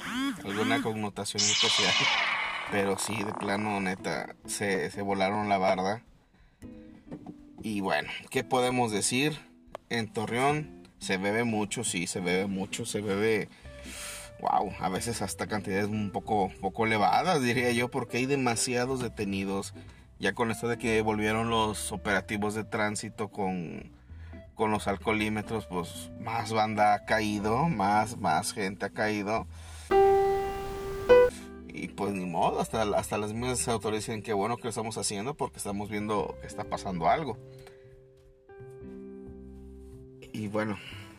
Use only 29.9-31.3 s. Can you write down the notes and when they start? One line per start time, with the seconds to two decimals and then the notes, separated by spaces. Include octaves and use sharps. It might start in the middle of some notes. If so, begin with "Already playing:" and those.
29.91 G4
31.09 B4